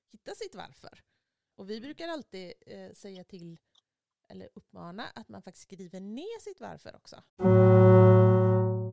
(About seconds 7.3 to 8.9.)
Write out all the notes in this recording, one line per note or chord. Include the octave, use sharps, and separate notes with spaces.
A2 F#3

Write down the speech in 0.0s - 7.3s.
hitta sitt varför. Och vi brukar alltid eh, säga till eller uppmana att man faktiskt skriver ner sitt varför också.